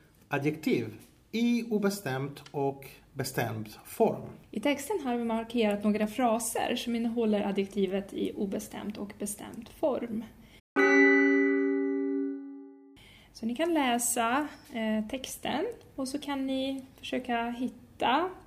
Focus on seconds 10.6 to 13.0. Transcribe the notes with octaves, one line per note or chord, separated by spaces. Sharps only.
C#4 G4 F#6 B6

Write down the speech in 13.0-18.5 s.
Så ni kan läsa eh, texten och så kan ni försöka hitta